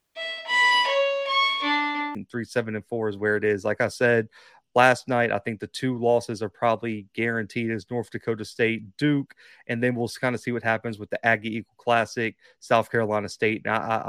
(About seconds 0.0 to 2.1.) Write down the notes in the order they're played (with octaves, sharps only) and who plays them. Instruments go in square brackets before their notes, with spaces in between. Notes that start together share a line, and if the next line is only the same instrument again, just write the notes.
[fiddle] E5
B5
C#5
C#6
D4